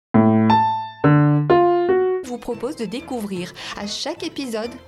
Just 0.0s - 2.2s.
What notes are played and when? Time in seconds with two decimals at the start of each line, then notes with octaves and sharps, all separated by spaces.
0.14 A2
0.50 A5
1.04 D3
1.50 F4
1.89 F#4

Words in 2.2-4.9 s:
vous propose de découvrir à chaque épisode